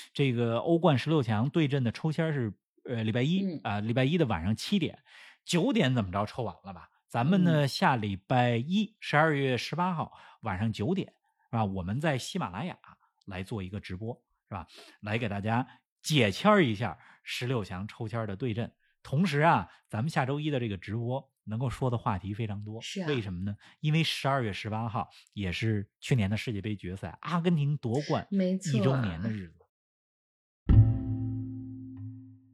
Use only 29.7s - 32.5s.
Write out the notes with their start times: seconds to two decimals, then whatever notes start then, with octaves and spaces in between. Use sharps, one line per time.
30.69 A2 C4